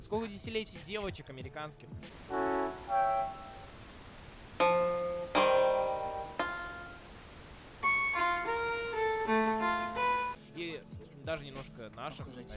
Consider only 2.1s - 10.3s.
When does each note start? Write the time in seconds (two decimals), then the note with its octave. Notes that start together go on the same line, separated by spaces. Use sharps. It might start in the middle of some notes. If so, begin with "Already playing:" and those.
2.30 C#4 E4 F#4 A4
2.89 C#5 E5 G5
4.60 F3
5.35 D#3 G3 C5
6.39 F4
7.83 C#6
8.15 F4
8.46 A#4
8.94 A4
9.27 A3
9.60 F4
9.95 B4